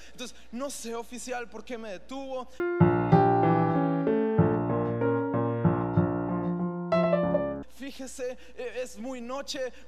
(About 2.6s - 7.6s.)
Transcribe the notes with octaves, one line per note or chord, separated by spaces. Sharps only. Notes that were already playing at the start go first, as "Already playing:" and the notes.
Already playing: F4
A#1
A#1 G4
E3
C#4
A3
A#1
A#2
C#4 A#4
A#2
A#1
A#1
F3
F3
F3 E5
E5
D5
C#2
D5